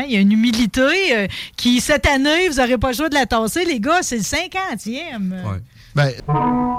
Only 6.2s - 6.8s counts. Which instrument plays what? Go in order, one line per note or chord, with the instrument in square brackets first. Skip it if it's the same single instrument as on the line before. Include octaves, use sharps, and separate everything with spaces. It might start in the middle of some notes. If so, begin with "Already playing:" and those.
[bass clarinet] D3
D#4
B3